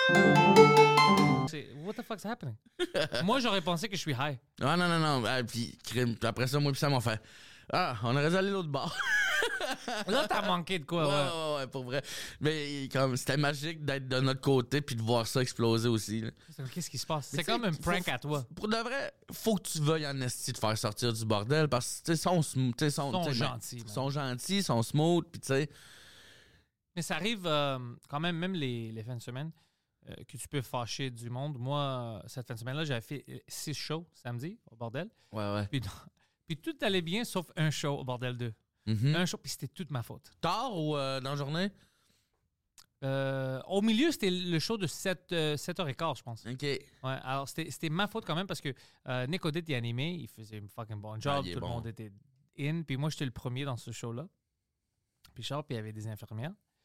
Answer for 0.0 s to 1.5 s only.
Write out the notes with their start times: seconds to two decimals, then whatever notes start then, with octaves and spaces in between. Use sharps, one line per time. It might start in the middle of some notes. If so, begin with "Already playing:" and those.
Already playing: C5
0.09 F3
0.15 G3 F5
0.24 D3
0.35 F3 A4
0.46 G3
0.56 D3 A4
0.77 A4
0.97 C6
1.07 G3
1.17 D3 C6
1.28 C3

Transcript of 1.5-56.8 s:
c'est, what the fuck's happening? Moi, j'aurais pensé que je suis high. Ah, non, non, non. Ah, puis, après ça, moi, puis ça m'a fait. Ah, on aurait dû aller l'autre bord. Là, t'as manqué de quoi, Ouais, ouais. ouais, ouais, pour vrai. Mais comme c'était magique d'être de notre côté puis de voir ça exploser aussi. là. Qu'est-ce qui se passe? Mais C'est comme un prank faut- à toi. Pour de vrai, faut que tu veuilles en esti de faire sortir du bordel parce que tu sais sont sm- tu sais, sont, Sont tu sais, gentils, man. sont gentils, sont smooth puis tu sais Mais ça arrive euh, quand même, même les, les fins de semaine, euh, que tu peux fâcher du monde. Moi, cette fin de semaine-là, j'avais fait euh, six shows samedi au bordel. ouais ouais. Puis, puis tout allait bien sauf un show au bordel 2. Mhm. Un show, puis c'était toute ma faute. Tard ou euh, dans la journée? Euh, au milieu, c'était le show de 7, euh, 7h15, je pense. OK. Ouais, alors c'était c'était ma faute quand même parce que euh, Nick Odette, il animait, il faisait un fucking bon job, Ah, est tout bon. le monde était in, puis moi j'étais le premier dans ce show-là. Puis Charles, puis il y avait des infirmières.